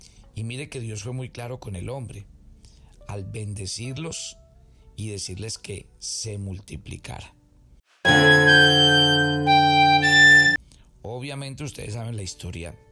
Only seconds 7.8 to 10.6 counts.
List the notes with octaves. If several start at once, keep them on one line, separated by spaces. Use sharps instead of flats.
F2 D3 G#6
G6
G5
A6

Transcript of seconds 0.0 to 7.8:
y mire que Dios fue muy claro con el hombre al bendecirlos y decirles que se multiplicara.